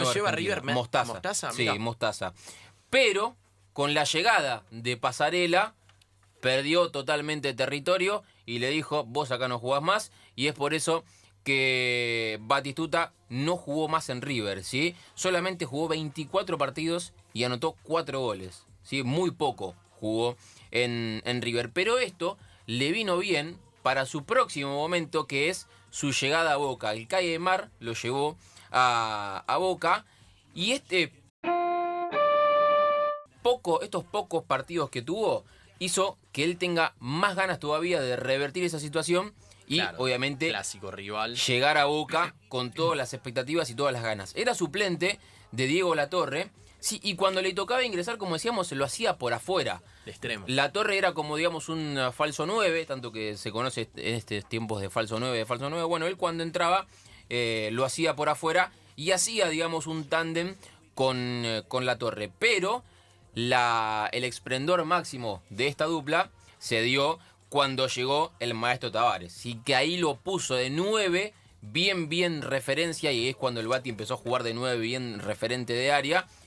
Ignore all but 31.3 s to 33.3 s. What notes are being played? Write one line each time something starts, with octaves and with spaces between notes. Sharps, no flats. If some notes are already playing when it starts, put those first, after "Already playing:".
F4
D5